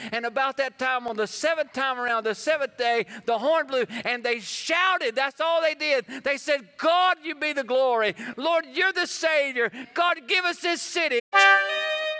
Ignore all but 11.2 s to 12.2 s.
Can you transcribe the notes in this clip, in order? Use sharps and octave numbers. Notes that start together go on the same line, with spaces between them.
G4 D5
D#5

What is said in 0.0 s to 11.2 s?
And about that time, on the seventh time around, the seventh seventh day, the horn blew, and they shouted. That's all they did. They said, God, you be the glory. Lord, you're the Savior. God, give us this city.